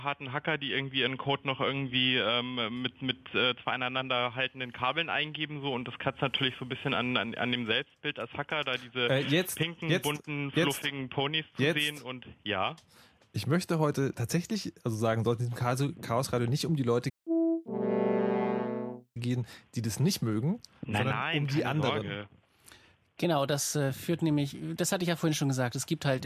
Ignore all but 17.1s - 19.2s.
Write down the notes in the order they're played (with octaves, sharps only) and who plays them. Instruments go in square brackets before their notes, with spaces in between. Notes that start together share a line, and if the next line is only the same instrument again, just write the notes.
[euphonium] E4
[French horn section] B2 A3 [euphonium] G3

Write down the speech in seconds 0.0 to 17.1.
harten Hacker, die irgendwie ihren Code noch irgendwie ähm, mit, mit äh, zwei aneinander haltenden Kabeln eingeben so und das kratzt natürlich so ein bisschen an, an, an dem Selbstbild als Hacker, da diese Äh, jetzt- pinken, jetzt- bunten, jetzt- fluffigen Ponys zu jetzt- sehen und ja. Ich möchte heute tatsächlich, also sagen, sollte in diesem Chaos- Chaosradio nicht um die Leute